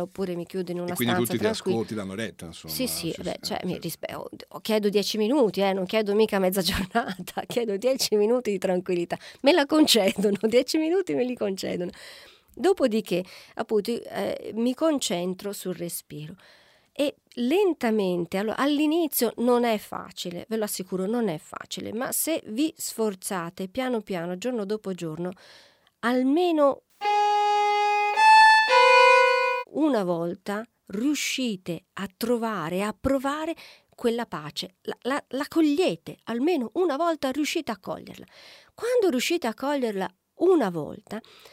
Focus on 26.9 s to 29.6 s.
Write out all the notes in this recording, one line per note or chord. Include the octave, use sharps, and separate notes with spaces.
G#4
A5
B4 C5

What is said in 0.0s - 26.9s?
oppure mi chiudo in una e stanza quindi tutti ti ascolti, danno retta, insomma. Sì, sì, beh, cioè, mi rispe- chiedo dieci minuti, eh, non chiedo mica mezza giornata, chiedo dieci minuti di tranquillità. Me la concedono, dieci minuti me li concedono. Dopodiché, appunto, eh, mi concentro sul respiro e lentamente, allora, all'inizio non è facile, ve lo assicuro, non è facile, ma se vi sforzate piano piano, giorno dopo giorno, almeno